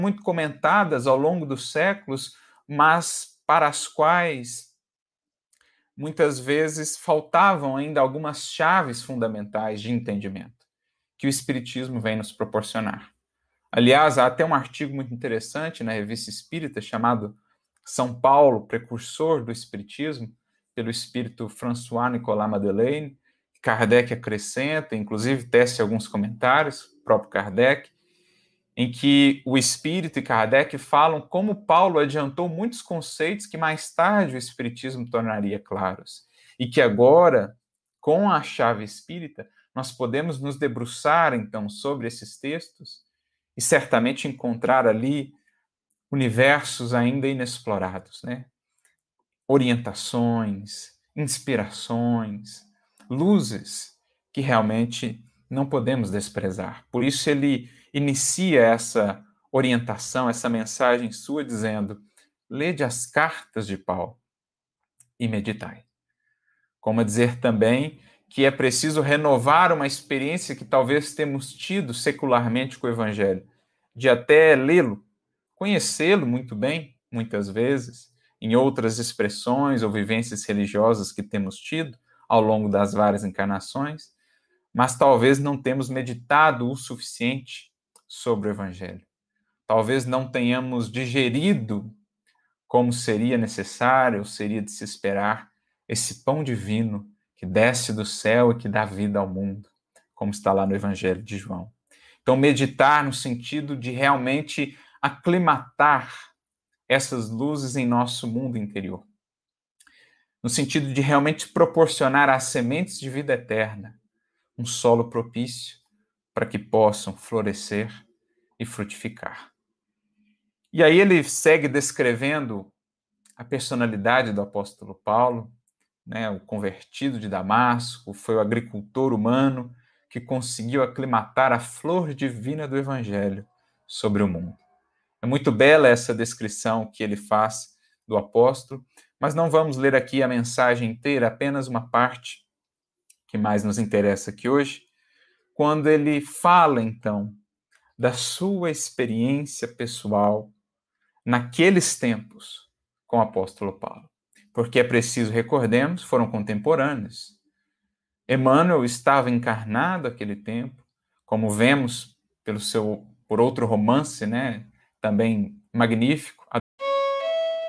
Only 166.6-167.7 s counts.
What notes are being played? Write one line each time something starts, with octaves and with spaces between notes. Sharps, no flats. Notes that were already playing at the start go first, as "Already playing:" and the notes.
C#5
E5